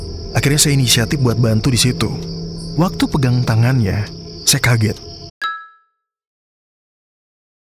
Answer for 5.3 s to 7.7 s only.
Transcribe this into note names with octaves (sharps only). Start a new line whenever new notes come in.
E6 G#6